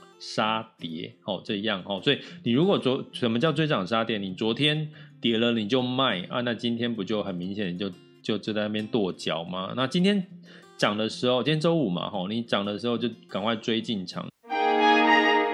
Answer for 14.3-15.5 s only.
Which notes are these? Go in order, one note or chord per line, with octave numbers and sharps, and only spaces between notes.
A#3 D#4 G#4 G5
G#5
A#5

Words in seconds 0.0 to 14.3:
杀跌哦，这样哈，所以你如果昨什么叫追涨杀跌，你昨天跌了你就卖啊，那今天不就很明显就就就在那边跺脚吗？那今天。涨的时候，今天周五嘛，吼，你涨的时候就赶快追进场。